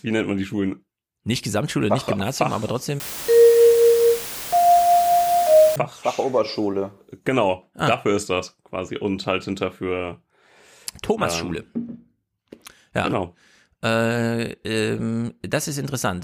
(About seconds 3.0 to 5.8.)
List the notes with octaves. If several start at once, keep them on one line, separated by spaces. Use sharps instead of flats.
A#4
F5
D#5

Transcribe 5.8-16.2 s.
Fach, Fachoberschule. Genau, Ah. dafür ist das quasi. Und halt hinter für Thomas-Schule. Ja. Genau. Äh, ähm, das ist interessant.